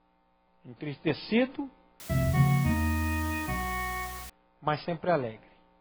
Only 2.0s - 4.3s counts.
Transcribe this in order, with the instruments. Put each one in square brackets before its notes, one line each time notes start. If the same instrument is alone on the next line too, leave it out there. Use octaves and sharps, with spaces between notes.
[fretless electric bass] E1 C2 F2 [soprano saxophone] E5
[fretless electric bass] C#3 F3 A#3 [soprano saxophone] F#4
[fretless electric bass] E2 A#3 [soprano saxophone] D#4
[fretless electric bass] B1 [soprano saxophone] F#4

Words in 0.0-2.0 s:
Entristecido,